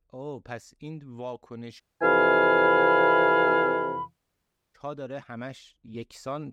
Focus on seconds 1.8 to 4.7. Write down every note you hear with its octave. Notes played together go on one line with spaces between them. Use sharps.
F2 C3 E3 F5 G#5 B5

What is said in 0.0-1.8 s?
او پس این واکنش